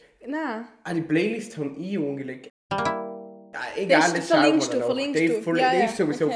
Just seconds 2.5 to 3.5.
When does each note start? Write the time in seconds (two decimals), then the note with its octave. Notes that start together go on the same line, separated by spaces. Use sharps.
2.71 G3
2.78 A#3
2.85 E4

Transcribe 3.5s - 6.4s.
Ah, egal, Das das wir verlinkst du, noch. verlinkst die, du. verli- Ja, die ja, ist sowieso okay.